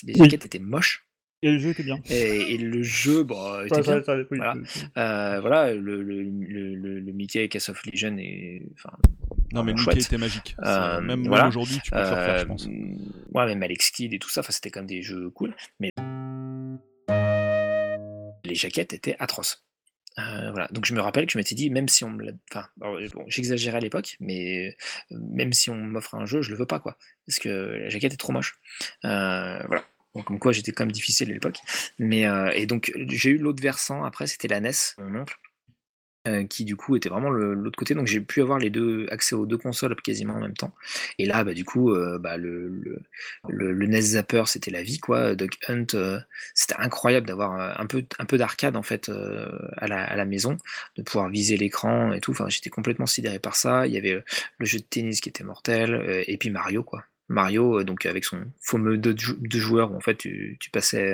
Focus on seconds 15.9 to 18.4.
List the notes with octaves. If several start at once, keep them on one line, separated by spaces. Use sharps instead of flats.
C3
G#2 D#5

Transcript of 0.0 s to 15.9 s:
Les Oui. jaquettes étaient moches. Et le jeu était bien. Et, et le jeu, bon, était Ouais, bien. ça- ça- oui, Voilà. Euh, voilà, le, le, le, le, le Mickey Cast of Legion est, enfin, Non, mais vraiment Mickey était magique. Euh, même voilà. aujourd'hui, tu peux le faire faire, je Euh, pense. ouais, même Alex Kidd et tout ça, enfin, c'était quand même des jeux cool, mais